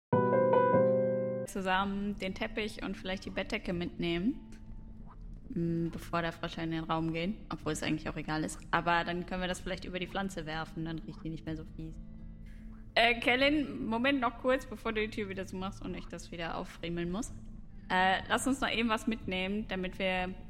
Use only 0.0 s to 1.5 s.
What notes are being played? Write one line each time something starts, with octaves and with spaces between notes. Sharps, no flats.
B2 G3 B4
C5
B4
B2 G3 C5